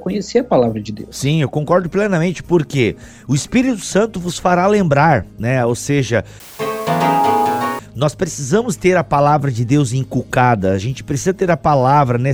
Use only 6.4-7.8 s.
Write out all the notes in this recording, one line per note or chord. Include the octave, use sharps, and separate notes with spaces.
A3 C5 C#5 D#5 G5
E3 F#3 B3 D4 F4
C#4 D#4 E4 G#4 A#4 C5
A2 B3 G#4
B2
F#4 A#4 C#5 D#5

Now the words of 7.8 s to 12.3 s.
nós precisamos ter a palavra de Deus inculcada, a gente precisa ter a palavra, né?